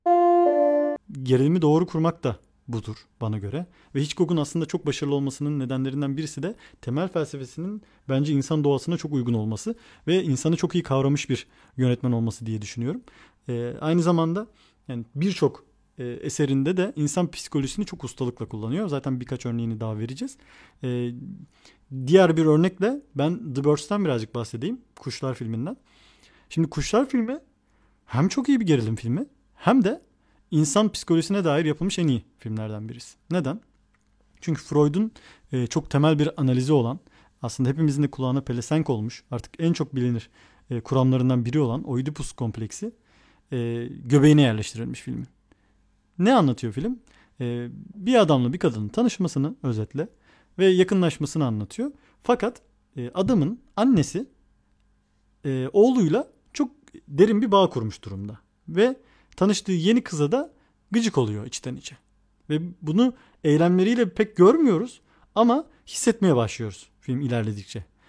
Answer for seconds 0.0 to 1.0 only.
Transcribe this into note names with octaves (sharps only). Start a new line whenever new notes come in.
F4
D4